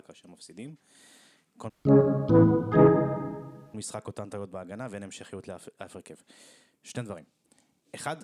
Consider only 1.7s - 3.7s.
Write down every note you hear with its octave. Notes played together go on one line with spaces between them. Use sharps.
C#3 G#3 C#4
A2 E3 B3
C#3 E3 G#3 D#4 G#4